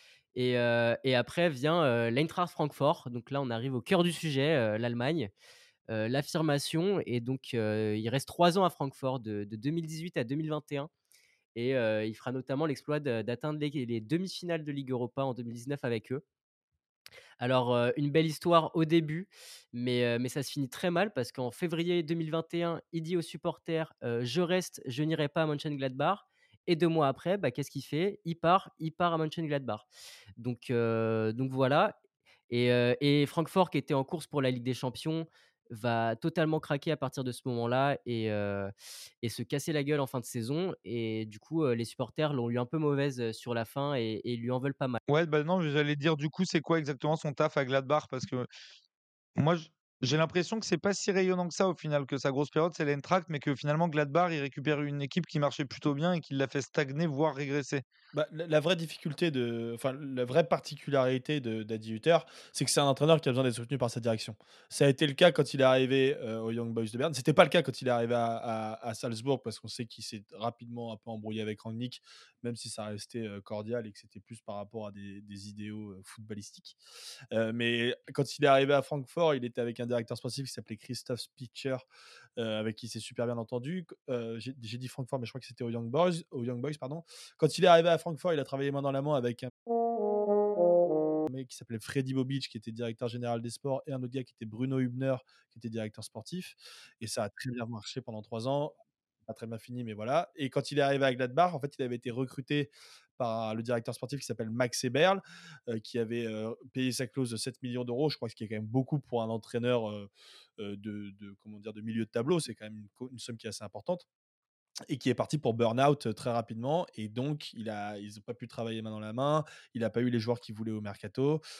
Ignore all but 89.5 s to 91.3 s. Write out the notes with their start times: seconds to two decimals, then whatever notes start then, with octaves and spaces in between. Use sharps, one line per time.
89.68 A#3
89.97 G#3
90.27 G#3
90.57 F3
90.87 D#3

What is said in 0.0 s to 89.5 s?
Et, et après vient l'Eintracht Francfort. Donc là, on arrive au cœur du sujet, l'Allemagne. L'affirmation. Et donc, il reste trois ans à Francfort, de, 2018 à 2021. Et il fera notamment l'exploit d'atteindre les, les demi-finales de Ligue Europa en 2019 avec eux. Alors, une belle histoire au début, mais, mais ça se finit très mal parce qu'en février 2021, il dit aux supporters Je reste, je n'irai pas à Mönchengladbach. Et deux mois après, bah, qu'est-ce qu'il fait? Il part, il part à Mönchengladbach. Donc, donc voilà. Et, et, Francfort, qui était en course pour la Ligue des Champions, va totalement craquer à partir de ce moment-là et, et se casser la gueule en fin de saison. Et du coup, les supporters l'ont eu un peu mauvaise sur la fin et, et lui en veulent pas mal. Ouais, bah non, j'allais dire du coup, c'est quoi exactement son taf à Gladbach? Parce que moi, j'ai l'impression que c'est pas si rayonnant que ça au final, que sa grosse période c'est l'Eintracht, mais que finalement Gladbach il récupère une équipe qui marchait plutôt bien et qui l'a fait stagner, voire régresser. Bah, la, vraie difficulté de, enfin la vraie particularité d'Adi Hutter, c'est que c'est un entraîneur qui a besoin d'être soutenu par sa direction. Ça a été le cas quand il est arrivé euh, au Young Boys de Berne. C'était pas le cas quand il est arrivé à, Salzbourg parce qu'on sait qu'il s'est rapidement un peu embrouillé avec Rangnick, même si ça restait euh, cordial et que c'était plus par rapport à des, idéaux euh, footballistiques. mais quand il est arrivé à Francfort, il était avec un directeur sportif qui s'appelait Christophe Spitcher, euh, avec qui s'est super bien entendu. Euh, j'ai dit Francfort, mais je crois que c'était au Young Boys. Au Young Boys pardon. Quand il est arrivé à Francfort, il a travaillé main dans la main avec un